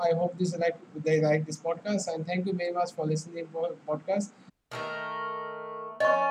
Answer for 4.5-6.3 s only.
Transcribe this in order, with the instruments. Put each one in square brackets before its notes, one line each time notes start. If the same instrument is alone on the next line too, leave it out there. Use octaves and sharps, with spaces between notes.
[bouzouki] D#3 A3 A#4
[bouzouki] C#4 [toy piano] D#5 C#6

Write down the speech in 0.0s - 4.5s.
I hope this like they like this podcast, and thank you very much for listening to the podcast.